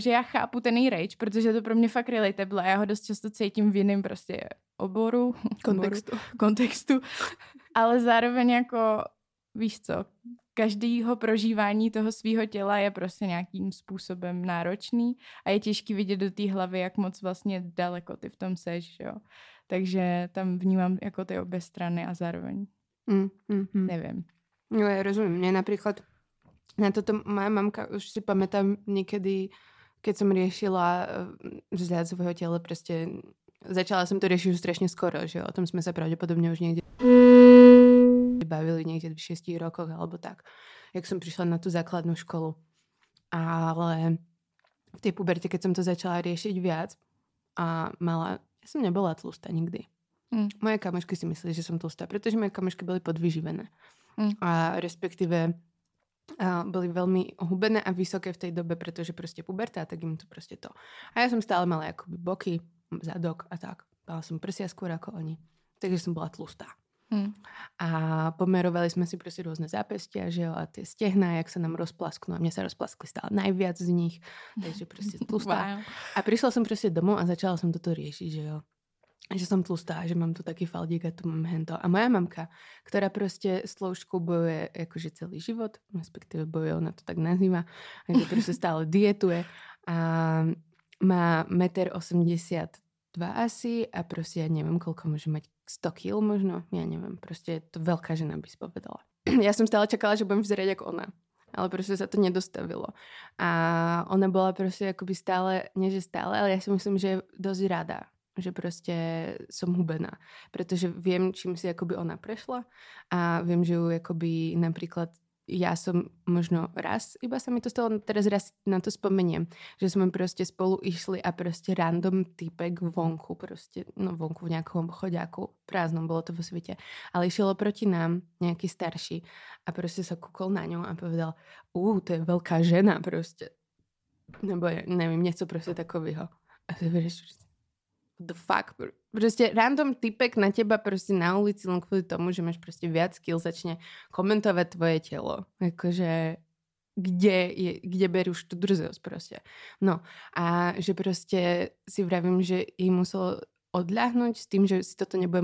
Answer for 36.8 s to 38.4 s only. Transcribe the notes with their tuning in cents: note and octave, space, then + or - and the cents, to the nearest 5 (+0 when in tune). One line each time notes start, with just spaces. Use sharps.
B3 +0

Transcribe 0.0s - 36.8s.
že já chápu ten její rage, protože je to pro mě fakt relatable a já ho dost často cítím v jiném prostě oboru, Kontextu. oboru, kontextu, ale zároveň jako, víš co, každýho prožívání toho svého těla je prostě nějakým způsobem náročný a je těžký vidět do té hlavy, jak moc vlastně daleko ty v tom seš, jo. Takže tam vnímám jako ty obě strany a zároveň Mm, mm, mm. nevím. No ja rozumiem. Mne napríklad na toto moja mamka, už si pamätám niekedy, keď som riešila eh, vzhľad svojho tela, proste začala som to riešiť už strašne skoro, že o tom sme sa pravdepodobne už niekde